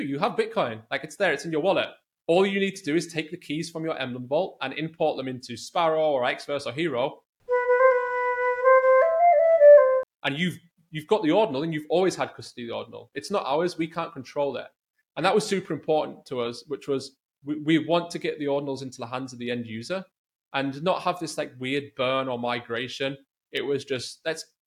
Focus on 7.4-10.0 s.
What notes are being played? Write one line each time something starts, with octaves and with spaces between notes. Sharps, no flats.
B4
B4
C5
B4
C5
C5
E5
F5
D5
E5
D5
C5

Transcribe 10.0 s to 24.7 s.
and you've you've got the ordinal and you've always had custody of the ordinal. It's not ours. We can't control it. And that was super important to us, which was we, we want to get the ordinals into the hands of the end user and not have this like weird burn or migration. It was just let's